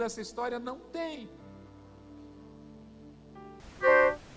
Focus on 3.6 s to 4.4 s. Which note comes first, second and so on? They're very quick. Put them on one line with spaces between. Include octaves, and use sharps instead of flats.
F#4 G4 C5 D4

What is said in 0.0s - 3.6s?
essa história não tem.